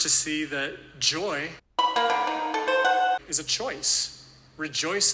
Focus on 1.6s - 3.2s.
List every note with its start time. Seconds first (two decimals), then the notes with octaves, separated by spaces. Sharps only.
1.79 B5
1.96 A#3
2.10 D3
2.27 D#4
2.54 A4
2.68 C5
2.84 F#5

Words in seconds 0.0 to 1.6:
to see that joy